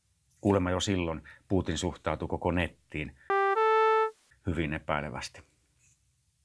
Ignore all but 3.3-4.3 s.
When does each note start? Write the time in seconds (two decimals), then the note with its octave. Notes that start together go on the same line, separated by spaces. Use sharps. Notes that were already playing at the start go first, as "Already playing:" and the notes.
Already playing: G4
3.56 A4